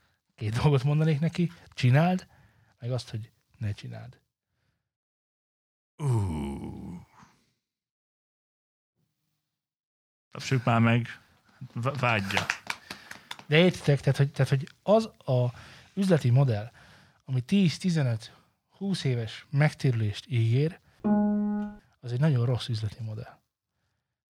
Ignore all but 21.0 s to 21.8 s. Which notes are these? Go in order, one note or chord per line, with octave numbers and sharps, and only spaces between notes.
G#3